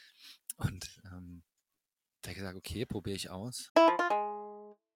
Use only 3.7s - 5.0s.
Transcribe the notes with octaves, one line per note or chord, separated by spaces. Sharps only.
E4
F3
F4
G#3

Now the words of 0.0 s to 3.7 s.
Und ähm, da habe ich gesagt, okay, probiere ich aus.